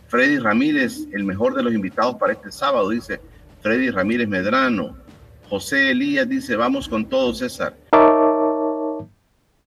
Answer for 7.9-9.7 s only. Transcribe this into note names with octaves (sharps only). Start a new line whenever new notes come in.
D#4 A#4 C#5 E5 A5 D6